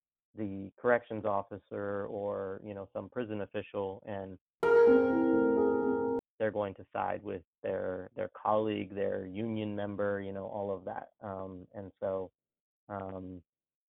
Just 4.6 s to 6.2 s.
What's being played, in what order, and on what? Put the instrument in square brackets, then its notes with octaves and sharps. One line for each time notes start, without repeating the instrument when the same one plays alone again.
[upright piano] G#4 [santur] A#4
[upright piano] C4
E4
A3
G#4
C4